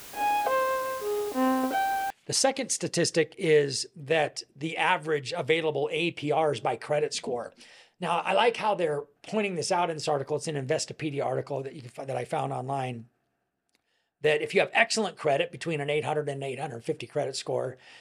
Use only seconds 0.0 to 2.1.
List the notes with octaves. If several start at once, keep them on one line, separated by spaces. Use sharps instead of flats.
G#5
C5
G#4
C4
G5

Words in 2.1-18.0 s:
The second statistic is that the average available APRs by credit score. Now i like how they're pointing this out in this article. It's an investopedia article that you can that i found online that if you have excellent credit between an 800 and 850 credit score